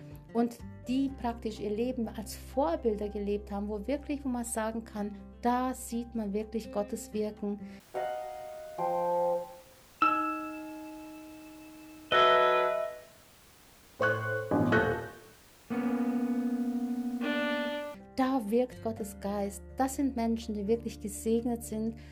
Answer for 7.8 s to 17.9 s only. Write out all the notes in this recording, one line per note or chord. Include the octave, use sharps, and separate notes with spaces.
D#5 F5 F#5 A#5
F3 C5 G5
D#4 E6
F#3 A4 B4 D#5 E5 E6 A#6
A2 C5 C#6 F#6
A1 G2 B2 D3
D#1 A4 C#6 F#6 G6 A#6
A#3 B3 C#4
D4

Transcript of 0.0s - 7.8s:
und die praktisch ihr Leben als Vorbilder gelebt haben, wo wirklich, wo man sagen kann, da sieht man wirklich Gottes Wirken,